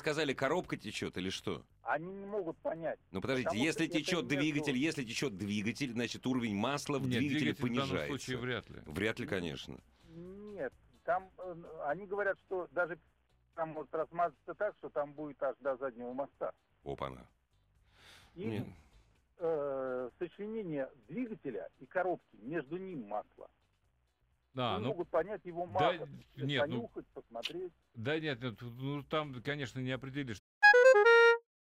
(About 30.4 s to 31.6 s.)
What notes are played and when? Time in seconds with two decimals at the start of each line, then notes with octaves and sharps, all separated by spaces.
30.63 G#5
30.74 B4
30.84 C5
30.94 G#4
31.05 A#4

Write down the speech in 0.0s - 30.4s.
сказали, коробка течет или что? Они не могут понять. Ну подождите, если течет двигатель, между... если течет двигатель, значит уровень масла в Нет, двигателе двигатель понижается. в данном случае вряд ли. Вряд ли, конечно. Нет, там э, они говорят, что даже там может размазаться так, что там будет аж до заднего моста. Опа-на. И э, сочленение двигателя и коробки, между ним масло. Да, Они ну, могут понять его мало, да, нет, понюхать, ну, посмотреть. Да нет, нет, ну там, конечно, не определишь.